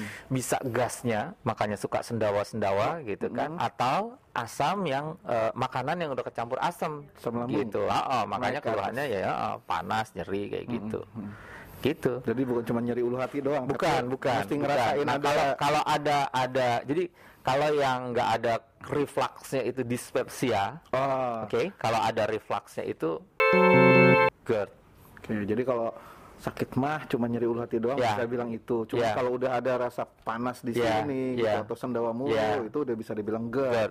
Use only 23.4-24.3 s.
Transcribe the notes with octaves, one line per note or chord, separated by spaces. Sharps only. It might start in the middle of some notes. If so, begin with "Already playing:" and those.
Already playing: A4 C5
F#3
C3
F#3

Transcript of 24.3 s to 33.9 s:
GERD. Oke, jadi kalau sakit mah cuma nyeri ulu hati doang, Ya. bisa bilang itu. Cuma Ya. kalau udah ada rasa panas di Ya, sini, gitu, ya. atau sendawa mulu, Ya. itu udah bisa dibilang GERD.